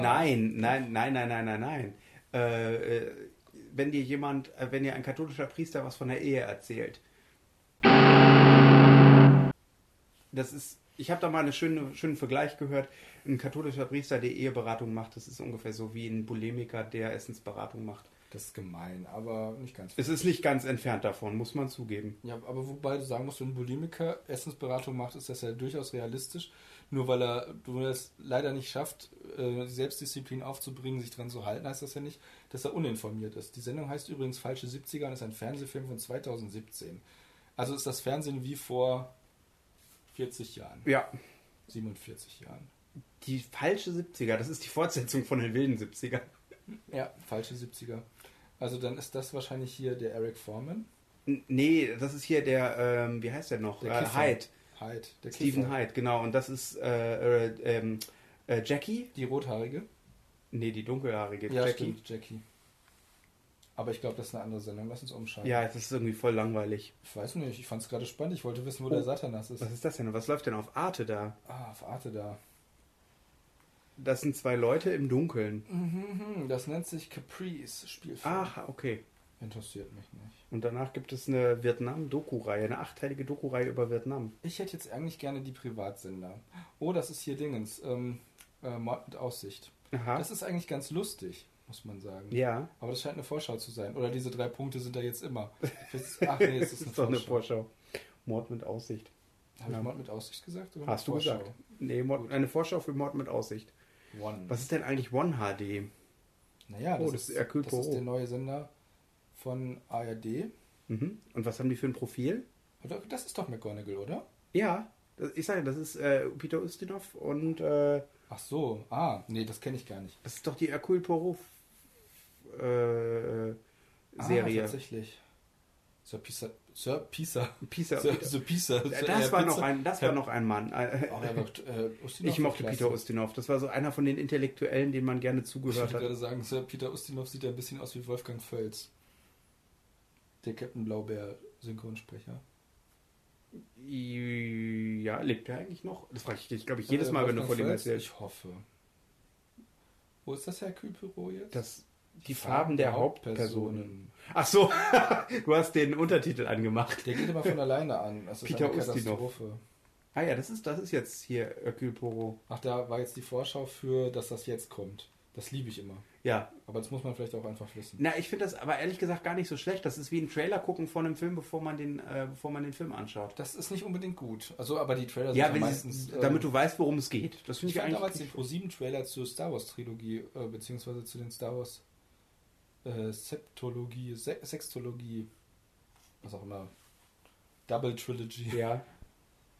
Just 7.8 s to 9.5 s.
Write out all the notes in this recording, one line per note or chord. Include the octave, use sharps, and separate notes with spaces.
C#3 F#3 A3 B3 G4